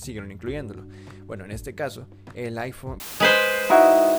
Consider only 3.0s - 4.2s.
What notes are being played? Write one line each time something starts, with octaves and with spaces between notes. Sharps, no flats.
G#3 B4 C5
D#4 E4 F#4